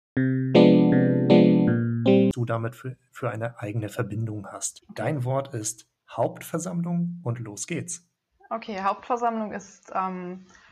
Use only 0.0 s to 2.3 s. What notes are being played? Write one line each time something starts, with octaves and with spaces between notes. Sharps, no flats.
C3
F3 G#3 B3 D4
C3
F3 G#3 B3 D4
A#2
G3 C4